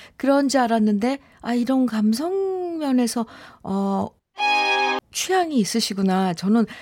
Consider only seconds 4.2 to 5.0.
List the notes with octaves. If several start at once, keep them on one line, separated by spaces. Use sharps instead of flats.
C4 D#4 G4 G#5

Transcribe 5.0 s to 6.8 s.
취향이 있으시구나. 저는